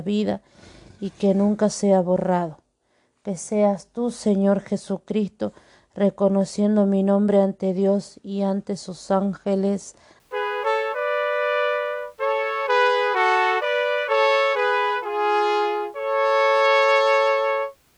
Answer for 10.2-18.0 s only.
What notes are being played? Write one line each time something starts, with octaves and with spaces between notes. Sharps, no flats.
G#4 B4
A4 C#5
B4 D5
A4 C#5
G#4 B4
F#4 A4
B4 D5
A4 C#5
G#4 B4
F4 G#4
A4 C#5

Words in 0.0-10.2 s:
vida y que nunca sea borrado. Que seas tú, Señor Jesucristo, reconociendo mi nombre ante Dios y ante sus ángeles.